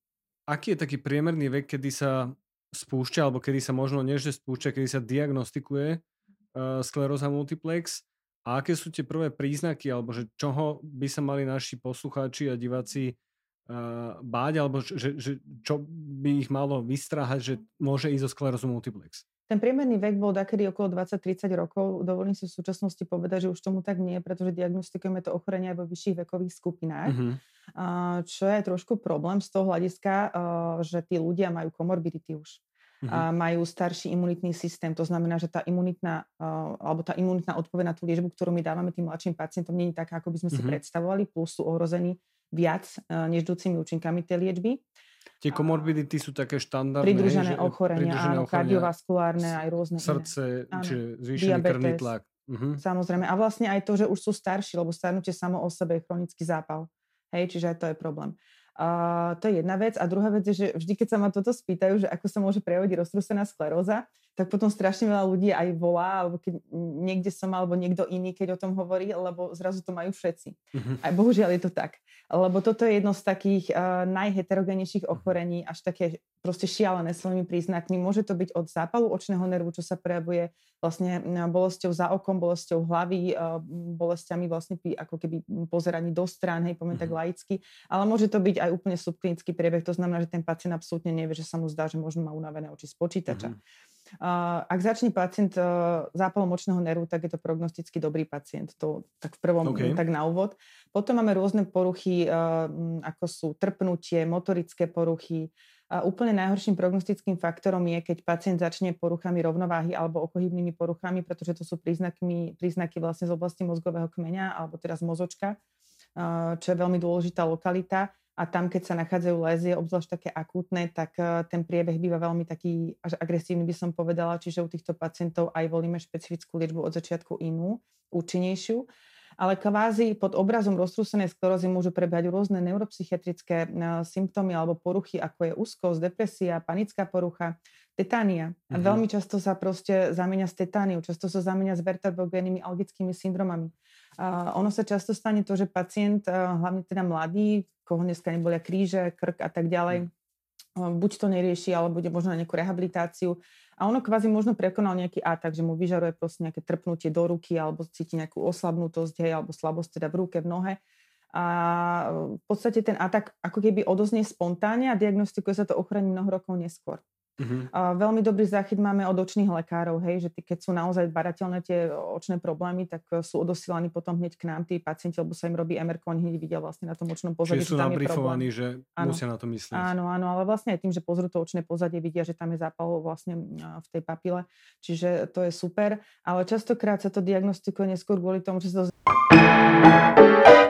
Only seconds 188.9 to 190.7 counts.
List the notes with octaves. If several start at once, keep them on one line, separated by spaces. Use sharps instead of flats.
C6 D6
D2 E3 D#7
F#1 E3 G#5
G#3 A3 C#4 G4 A4
D4 B4 D#5 F5 G5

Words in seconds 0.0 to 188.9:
aký je taký priemerný vek, kedy sa spúšťa, alebo kedy sa možno nie, spúšťa, kedy sa diagnostikuje uh, skleróza multiplex a aké sú tie prvé príznaky, alebo že čoho by sa mali naši poslucháči a diváci uh, báť, alebo že, že čo by ich malo vystrahať, že môže ísť o sklerózu multiplex? Ten priemerný vek bol takedy okolo 20-30 rokov. Dovolím si v súčasnosti povedať, že už tomu tak nie, pretože diagnostikujeme to ochorenie aj vo vyšších vekových skupinách. Mm-hmm. Čo je trošku problém z toho hľadiska, že tí ľudia majú komorbidity už. Mm-hmm. Majú starší imunitný systém. To znamená, že tá imunitná, alebo tá imunitná odpoveď na tú liečbu, ktorú my dávame tým mladším pacientom, nie je taká, ako by sme mm-hmm. si mhm. predstavovali, plus sú ohrození viac neždúcimi účinkami tej liečby. Tie komorbidity sú také štandardné. Pridružené hej, ochorenia, pridružené áno, ochorenia, kardiovaskulárne, aj rôzne Srdce, iné. čiže zvýšený krvný tlak. Uh-huh. Samozrejme. A vlastne aj to, že už sú starší, lebo starnutie samo o sebe je chronický zápal. Hej, čiže aj to je problém. Uh, to je jedna vec. A druhá vec je, že vždy, keď sa ma toto spýtajú, že ako sa môže prejaviť roztrúsená skleróza, tak potom strašne veľa ľudí aj volá, alebo keď niekde som, alebo niekto iný, keď o tom hovorí, lebo zrazu to majú všetci. Uh-huh. A bohužiaľ je to tak. Lebo toto je jedno z takých uh, najheterogenejších ochorení, až také proste šialené svojimi príznakmi. Môže to byť od zápalu očného nervu, čo sa prejavuje vlastne bolesťou za okom, bolesťou hlavy, bolestiami vlastne ako keby pozeraní do strán, hej, poviem tak mhm. laicky. Ale môže to byť aj úplne subklinický priebeh, to znamená, že ten pacient absolútne nevie, že sa mu zdá, že možno má unavené oči z počítača. Uh-huh. Ak začne pacient zápalom očného nervu, tak je to prognosticky dobrý pacient. To tak v prvom, okay. tak na úvod. Potom máme rôzne poruchy, ako sú trpnutie, motorické poruchy. A úplne najhorším prognostickým faktorom je, keď pacient začne poruchami rovnováhy alebo okohybnými poruchami, pretože to sú príznaky, príznaky vlastne z oblasti mozgového kmeňa alebo teraz mozočka, čo je veľmi dôležitá lokalita a tam, keď sa nachádzajú lézie, obzvlášť také akútne, tak eh, ten priebeh býva veľmi taký až agresívny, by som povedala, čiže u týchto pacientov aj volíme špecifickú liečbu od začiatku inú, účinnejšiu. Ale kvázi pod obrazom roztrúsenej sklerózy môžu prebiehať rôzne neuropsychiatrické eh, symptómy alebo poruchy, ako je úzkosť, depresia, panická porucha, tetánia. A mm-hmm. veľmi často sa proste zamieňa s tetániou, často sa zamieňa s vertebogénnymi algickými syndromami. Ono sa často stane to, že pacient, hlavne teda mladý, koho dneska nebolia kríže, krk a tak ďalej, uh, buď to nerieši, alebo bude možno na nejakú rehabilitáciu. A ono kvázi možno prekonal nejaký atak, že mu vyžaruje proste nejaké trpnutie do ruky, alebo cíti nejakú oslabnutosť, hej, alebo slabosť teda v ruke, v nohe a v podstate ten atak ako keby odoznie spontánne a diagnostikuje sa to ochorenie mnoho rokov neskôr. Uh-huh. A veľmi dobrý záchyt máme od očných lekárov, hej, že tí, keď sú naozaj barateľné tie očné problémy, tak e, sú odosielaní potom hneď k nám tí pacienti, lebo sa im robí MR, oni hneď vidia vlastne na tom očnom pozadí, Čiže sú nabrifovaní, že áno. musia na to myslieť. Áno, áno, ale vlastne aj tým, že pozrú to očné pozadie, vidia, že tam je zápal vlastne v tej papile, čiže to je super, ale častokrát sa to diagnostikuje neskôr kvôli tomu, že sa to